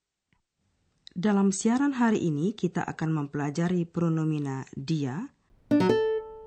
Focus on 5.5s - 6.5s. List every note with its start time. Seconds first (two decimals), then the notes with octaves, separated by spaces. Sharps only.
5.71 D4
5.80 F#3
5.89 A4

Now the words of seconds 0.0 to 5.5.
Dalam siaran hari ini kita akan mempelajari pronomina dia,